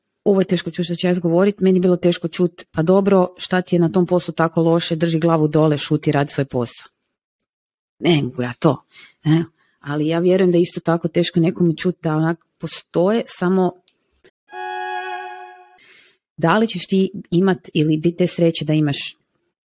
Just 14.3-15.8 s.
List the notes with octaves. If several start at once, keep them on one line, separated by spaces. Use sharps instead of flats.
F#4 G#5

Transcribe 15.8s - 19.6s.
da li ćeš ti imat ili biti te sreće da imaš,